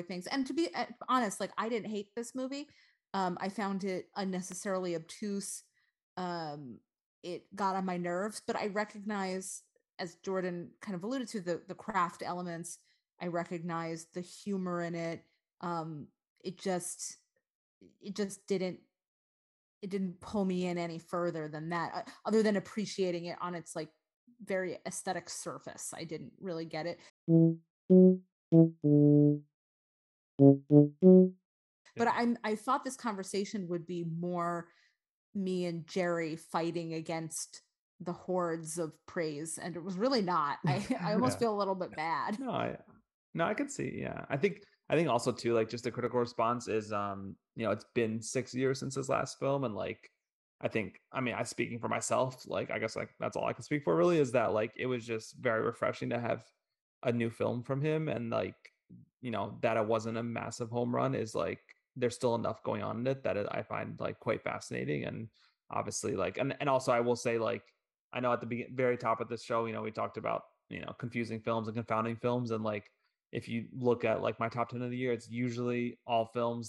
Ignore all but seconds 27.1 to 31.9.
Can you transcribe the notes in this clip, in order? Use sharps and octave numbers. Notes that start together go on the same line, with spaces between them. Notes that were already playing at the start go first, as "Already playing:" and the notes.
E3
F#3
E3
D3
C#3
D3
F#3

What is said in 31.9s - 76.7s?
but I'm I thought this conversation would be more me and Jerry fighting against the hordes of praise, and it was really not. I I almost Yeah. feel a little bit bad. No, I no, I can see. Yeah, I think I think also too, like just the critical response is, um, you know, it's been six years since his last film, and like, I think, I mean, I speaking for myself, like, I guess like that's all I can speak for. Really, is that like it was just very refreshing to have a new film from him, and like, you know, that it wasn't a massive home run is like there's still enough going on in it that it, I find like quite fascinating, and obviously like, and and also I will say like, I know at the begin- very top of this show, you know, we talked about you know confusing films and confounding films, and like if you look at like my top 10 of the year it's usually all films